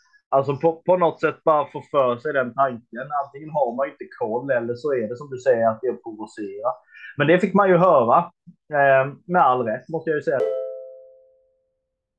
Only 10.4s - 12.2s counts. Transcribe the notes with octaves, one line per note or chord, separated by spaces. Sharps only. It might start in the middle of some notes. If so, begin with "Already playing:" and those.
Already playing: A4 C5 E5